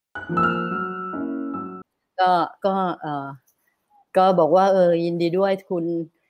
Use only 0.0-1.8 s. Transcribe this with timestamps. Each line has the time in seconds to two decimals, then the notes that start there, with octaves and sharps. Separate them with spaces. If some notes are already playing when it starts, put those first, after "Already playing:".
0.15 F#6
0.29 F3 A#3
0.37 E6
0.43 F6
0.71 F#3
1.13 A#3 C#4 E4
1.54 F#3 E6